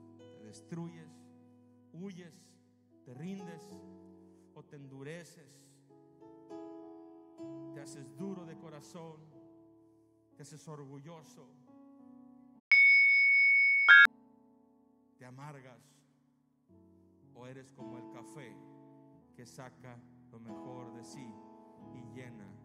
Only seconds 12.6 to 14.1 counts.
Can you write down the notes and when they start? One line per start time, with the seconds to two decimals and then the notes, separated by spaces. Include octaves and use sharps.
12.71 C#7
13.89 F6 G6 G#6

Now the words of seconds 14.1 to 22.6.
¿Te amargas? ¿O eres como el café que saca lo mejor de sí y llena